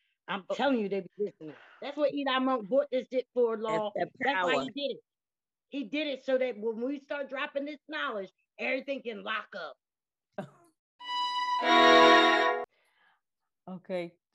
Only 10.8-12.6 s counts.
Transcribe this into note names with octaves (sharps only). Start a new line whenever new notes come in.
B5
B3 E4 F#4 G#4 F5 A#6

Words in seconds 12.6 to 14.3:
Okay,